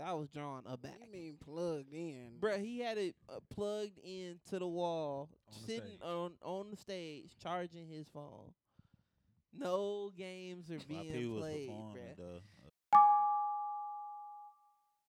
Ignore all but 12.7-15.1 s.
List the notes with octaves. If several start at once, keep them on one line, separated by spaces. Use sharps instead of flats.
G#5 D6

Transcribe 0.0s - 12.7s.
I was drawn What aback. you mean plugged in? Bruh, he had it uh, plugged into the wall, On sitting stage. on on the stage, charging his phone. No games are being people was played, performing, bruh.